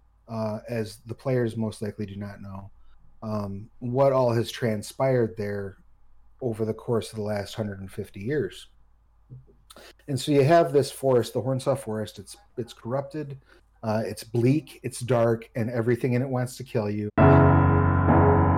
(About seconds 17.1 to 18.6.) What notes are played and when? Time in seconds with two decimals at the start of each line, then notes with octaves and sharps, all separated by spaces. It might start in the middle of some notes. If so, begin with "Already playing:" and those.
17.18 F#1 E2 C#3 E5
18.08 F#1 E2 C#3